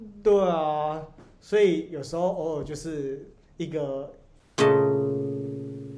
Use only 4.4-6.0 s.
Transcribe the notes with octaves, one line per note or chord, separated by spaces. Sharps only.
A#2 C#3 A3 D#5 A5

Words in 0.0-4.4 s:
对啊，所以有时候偶尔就是一个